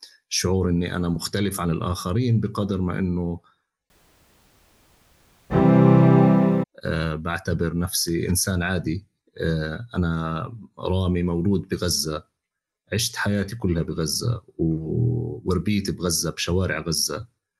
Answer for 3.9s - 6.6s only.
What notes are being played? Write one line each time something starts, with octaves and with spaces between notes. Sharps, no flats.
C3 E3 G3 C4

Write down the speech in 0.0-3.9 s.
شعور أني أنا مختلف عن الآخرين بقدر ما أنه